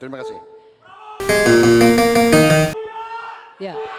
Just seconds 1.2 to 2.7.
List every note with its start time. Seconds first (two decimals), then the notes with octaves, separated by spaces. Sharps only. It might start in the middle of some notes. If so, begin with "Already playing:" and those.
Already playing: G4
1.29 G#3
1.46 A#2
1.63 A#2
1.81 A#3
1.98 A#3
2.16 A#3
2.33 D#3 D#4
2.50 D#3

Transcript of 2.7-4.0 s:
Ya,